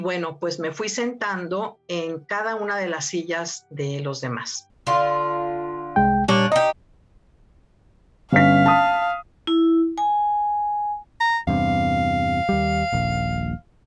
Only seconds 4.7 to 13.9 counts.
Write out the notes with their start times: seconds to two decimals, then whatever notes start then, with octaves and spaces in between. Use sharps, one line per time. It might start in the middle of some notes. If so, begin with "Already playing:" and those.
4.87 D3 F4
5.96 C2 G#3 G5
6.28 A#2 G3 A#3 C#4 D4
6.52 D#4 G4 D#5
8.33 G1 C#4 F5 B6
8.66 A5 D#6
9.47 E4
9.98 G#5
11.21 A#5
11.47 E2 G2 C3 F5
12.49 D#2 G3
12.92 D#1 A#1